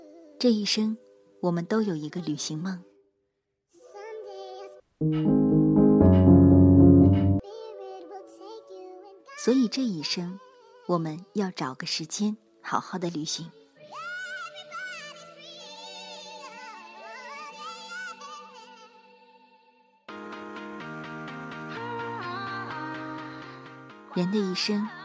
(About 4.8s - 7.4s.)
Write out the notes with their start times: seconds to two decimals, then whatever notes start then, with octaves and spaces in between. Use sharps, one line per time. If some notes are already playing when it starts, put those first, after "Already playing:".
5.01 D#3
5.25 G#3 C4
5.51 D#3
5.76 G#3 C4
6.00 F#2
6.26 C#3 F3
6.51 F#2
6.77 C#3 F3
7.01 G2